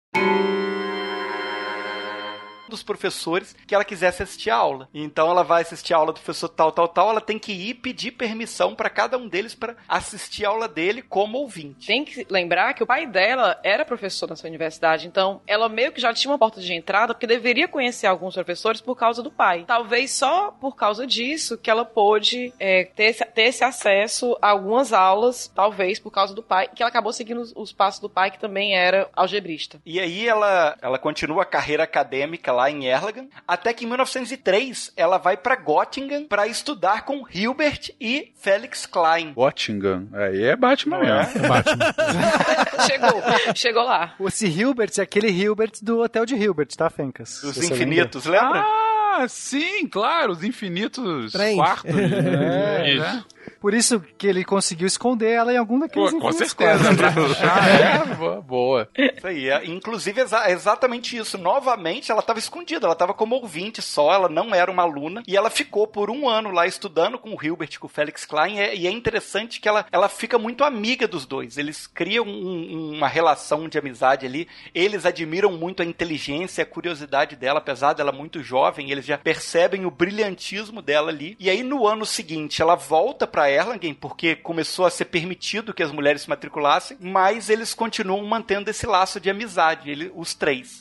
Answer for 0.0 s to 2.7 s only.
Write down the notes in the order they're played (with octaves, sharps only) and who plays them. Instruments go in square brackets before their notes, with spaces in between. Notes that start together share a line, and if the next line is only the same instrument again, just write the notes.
[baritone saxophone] G#2 [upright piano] F#3 G3 [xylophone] A5 C#7 D#7 [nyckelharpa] C6